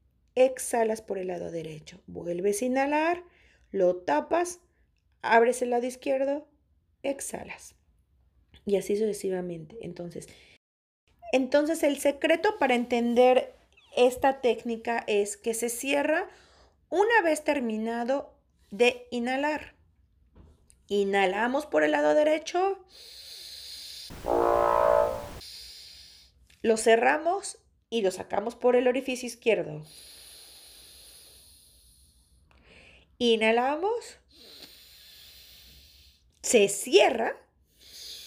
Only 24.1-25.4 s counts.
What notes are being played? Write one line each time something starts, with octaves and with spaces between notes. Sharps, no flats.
A#1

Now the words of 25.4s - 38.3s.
lo cerramos y lo sacamos por el orificio izquierdo. Inhalamos, se cierra